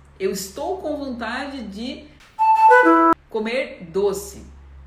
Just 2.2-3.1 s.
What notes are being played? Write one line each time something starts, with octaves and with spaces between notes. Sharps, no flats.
A5
A5
B4
E4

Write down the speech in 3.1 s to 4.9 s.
comer doce.